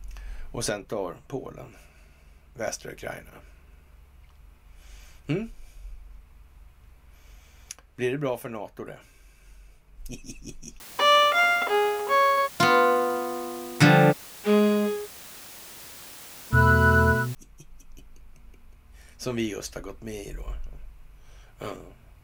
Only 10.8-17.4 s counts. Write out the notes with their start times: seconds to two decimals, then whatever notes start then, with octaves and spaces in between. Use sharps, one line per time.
10.99 D5
11.34 F5
11.69 G#4
12.09 C#5
12.60 B3 F4
13.80 D3 F3 G3
14.45 G#3 G#4
16.53 E2 B2 A3 B5 E6 F#6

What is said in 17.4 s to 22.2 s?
Som vi just har gått med i då. Ja,